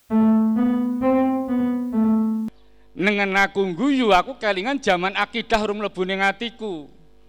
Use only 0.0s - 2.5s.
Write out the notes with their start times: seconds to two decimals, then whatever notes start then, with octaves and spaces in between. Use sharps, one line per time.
0.11 A3
0.56 B3
1.02 C4
1.48 B3
1.93 A3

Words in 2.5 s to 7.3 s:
nengen aku guyu aku kelingan zaman akidah rum mlebu ning atiku.